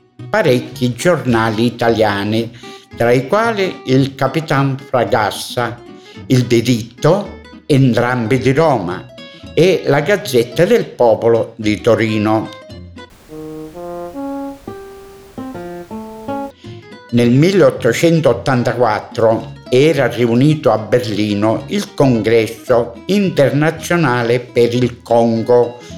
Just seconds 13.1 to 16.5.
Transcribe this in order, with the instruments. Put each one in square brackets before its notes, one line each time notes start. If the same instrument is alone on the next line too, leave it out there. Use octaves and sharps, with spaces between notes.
[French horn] D#3
F3
C#4
[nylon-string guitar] G4
C4
F3
A3
C#4